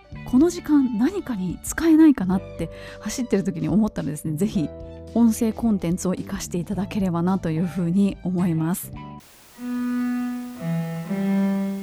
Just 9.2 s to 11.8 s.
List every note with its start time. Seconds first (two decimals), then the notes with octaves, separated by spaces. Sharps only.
9.58 B3
10.57 E3
11.07 G3